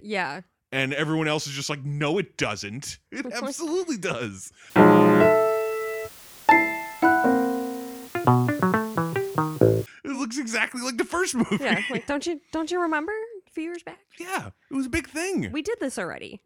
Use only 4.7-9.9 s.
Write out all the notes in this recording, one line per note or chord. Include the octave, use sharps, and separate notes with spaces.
B1 F3 G#3
A4 E5
E4 A5 A6 C7
E4 F#5 B5 F#6
A#3 C4
F4
B2
D4
F#3
A3
E3
G4
D#3
A1